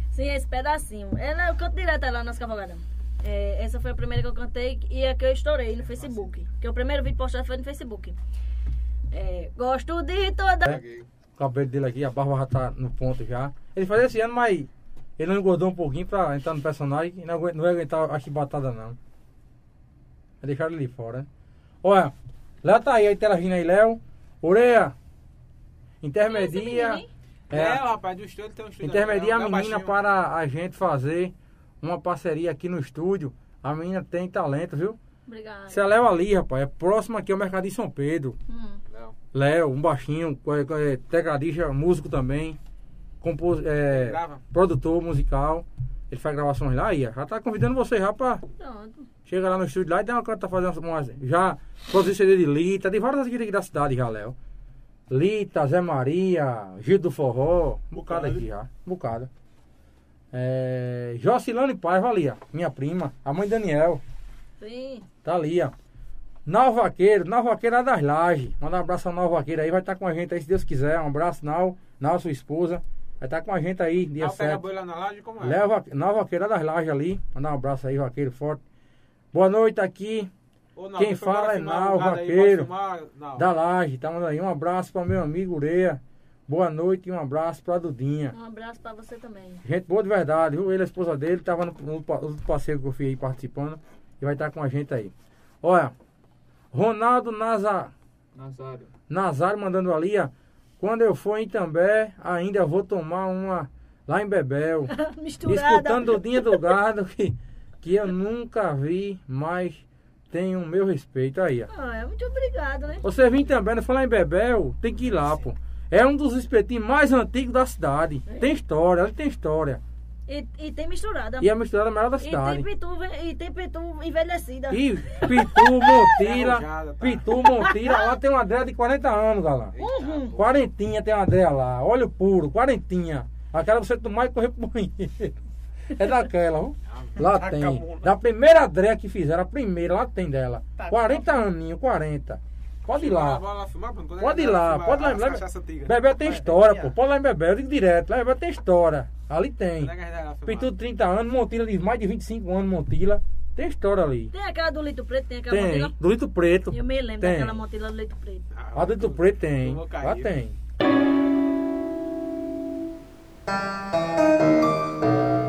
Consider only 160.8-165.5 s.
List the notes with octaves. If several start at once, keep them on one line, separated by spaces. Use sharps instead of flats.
C#4 D#4 E4 F#4 D5
G3
E3
D#4
D#2
D6
B1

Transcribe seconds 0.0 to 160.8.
Sim, esse pedacinho. Ela, eu canto direto lá nas cavalgadas. É, essa foi a primeira que eu cantei e a que eu estourei no Facebook. Que o primeiro vídeo postado foi no Facebook. É, gosto de todas. Peguei. O cabelo dele aqui, a barba já tá no ponto já. Ele fazia esse ano, mas ele não engordou um pouquinho pra entrar no personagem e não, não ia aguentar a chibatada não. Vai deixar ele ali fora? Olha, Léo tá aí, interagindo aí, Léo. Oreia. Intermedia. Menino, É, É, rapaz, do estúdio tem um estúdio. intermedia a ali, ó, menina baixinho. para a gente fazer uma parceria aqui no estúdio. A menina tem talento, viu? Obrigada. Você é Léo ali, rapaz. É próximo aqui ao Mercado de São Pedro. Hum. Léo, um baixinho, é, é, tecladista, músico também, compos, é, Grava. produtor musical. Ele faz gravações lá e já tá convidando você já pra. Pronto. Chega lá no estúdio lá e dá uma tá fazendo umas. Já produziu CD de Lita, de várias aqui da cidade já, Léo. Lita, Zé Maria, Gil do Forró, um bocado aqui já, um bocado. É, Jocilane Paiva ali, ó, minha prima, a mãe Daniel. Sim. Tá ali, ó. Nau Vaqueiro, Nau Vaqueiro é das Lajes. Manda um abraço ao Nau Vaqueiro aí, vai estar com a gente aí se Deus quiser. Um abraço, Nau, Nau, sua esposa. Vai estar com a gente aí, dia Ah, pega 7. boi lá na laje, como é? Leva na vaqueira das lajes ali. Mandar um abraço aí, vaqueiro forte. Boa noite aqui, Ô, Nau, quem fala é aí, bora vaqueiro. filmar, Nau. da laje. Tá mandando aí um abraço para meu amigo Ureia. Boa noite e um abraço pra Dudinha. Um abraço pra você também. Gente boa de verdade, viu? Ele, a esposa dele, tava no, no, no passeio que eu fui aí participando e vai estar com a gente aí. Olha, Ronaldo Nazar, Nazário. Nazário mandando ali, ó. Quando eu for em També, ainda vou tomar uma lá em Bebel. Misturada. Escutando Dudinha do Gado, que, que eu nunca vi, mas tenho o meu respeito aí, ó. Ah, é muito obrigado, né? Você vir também, não falar em Bebel, tem que ir lá, pô. É um dos espetinhos mais antigos da cidade. Tem história, ele tem história. E, e tem misturada. E a misturada melhor da E tem cidade. pitu, e tem pitu envelhecida. E Pitu, Montila, Arrojada, tá? Pitu, Montila, lá tem uma Andréa de 40 anos, galera. Uhum. Quarentinha tem uma Andréa lá, óleo puro, quarentinha. Aquela você tomar e correr pro banheiro. É daquela, viu? Lá Tá tem. camuna. Da primeira Andréa que fizeram, a primeira, lá tem dela. Tá 40 aninhos, 40. Pode ir lá. É Pode ir lá, pode lá. as lá? Bebel tem história, Vai, pô. Pode lá em Bebel, eu digo direto. Lá em Bebel tem história. Ali tem. Quando que a gente vai lá filmar? Pitu de 30 anos, Montila de mais de 25 anos, Montila. Tem história ali. Tem aquela do Litro Preto, tem aquela Tem. montila. Do Lito Preto. Eu me lembro Tem. daquela montila do Litro Preto. Ah, A do Lito Preto tem. Lá tem.